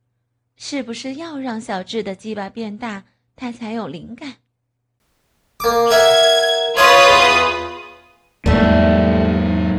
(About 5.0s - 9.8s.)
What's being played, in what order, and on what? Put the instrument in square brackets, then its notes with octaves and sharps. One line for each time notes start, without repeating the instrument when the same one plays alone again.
[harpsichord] A#3 D6
[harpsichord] A#4 E5 F#5 [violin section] G#6
[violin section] F4 B4 D#6 [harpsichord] C#5 F5 C6
[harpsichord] E2
[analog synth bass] E2 [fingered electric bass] G#2 A#3 [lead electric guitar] F#3 E5 [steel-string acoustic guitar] G3 A3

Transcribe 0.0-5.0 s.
是不是要让小智的鸡巴变大，他才有灵感？